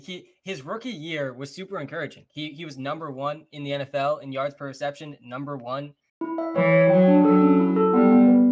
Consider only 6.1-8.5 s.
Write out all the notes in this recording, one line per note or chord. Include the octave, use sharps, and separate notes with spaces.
E4
E5
E3 C#5
C#5
F#3 G5
D4
F#3 A4
C#4
E4
A4
G3 B3
B3
B4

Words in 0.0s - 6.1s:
He his rookie year was super encouraging. He he was number one in the NFL in yards per reception, number one